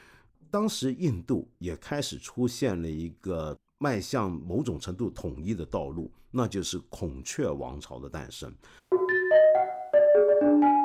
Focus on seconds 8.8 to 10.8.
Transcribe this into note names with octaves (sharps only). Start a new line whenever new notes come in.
F#4
A6
D#5
F#5
D5
G#4
D5
D4
G#5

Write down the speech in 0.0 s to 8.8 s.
当时印度也开始出现了一个。迈向某种程度统一的道路，那就是孔雀王朝的诞生。